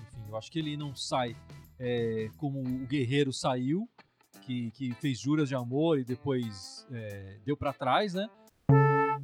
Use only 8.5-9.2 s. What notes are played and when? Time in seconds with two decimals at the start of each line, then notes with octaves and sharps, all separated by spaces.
8.69 C#3 A4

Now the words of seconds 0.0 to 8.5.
Enfim, eu acho que ele não sai é, como o Guerreiro saiu, que, que fez juras de amor e depois é, deu pra trás, né?